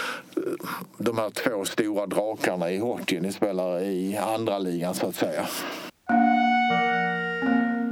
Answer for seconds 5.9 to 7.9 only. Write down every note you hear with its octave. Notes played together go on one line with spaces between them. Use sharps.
A#3 D4 F#5
F3 A#4
A#3 C4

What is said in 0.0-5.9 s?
eh, de här två stora drakarna i hockeyn ni spelar i andra ligan så att säga.